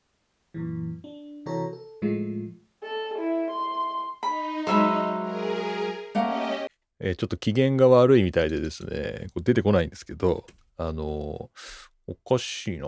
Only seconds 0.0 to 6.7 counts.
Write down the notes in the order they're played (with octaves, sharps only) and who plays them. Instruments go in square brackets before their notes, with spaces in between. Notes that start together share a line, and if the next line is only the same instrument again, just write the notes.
[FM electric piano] F#2 A#2 E3
D4
C3 E3 F#4 A4 C#5 A#5
A4
A2 F3 G#3 A3 F4
[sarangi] A4
E4
C6
[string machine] D#4 [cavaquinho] B5
[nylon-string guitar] F#3 G#3 [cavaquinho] C5 E5 B5
[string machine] G#4 A#4
[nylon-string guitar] A3 A#3 F#5 [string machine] C#4 G4 D#5